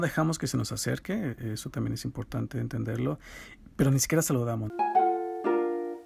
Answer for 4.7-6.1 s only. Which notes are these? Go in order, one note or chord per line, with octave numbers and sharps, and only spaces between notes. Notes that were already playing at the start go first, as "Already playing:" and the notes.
Already playing: F4
G#5
F4 A4 F#5
D4 F4 A#4